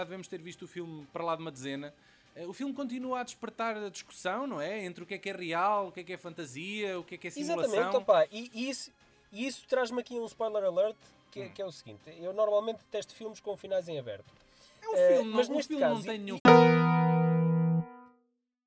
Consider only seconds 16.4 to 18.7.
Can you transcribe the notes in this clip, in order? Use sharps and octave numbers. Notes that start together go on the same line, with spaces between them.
E3 B3 A#4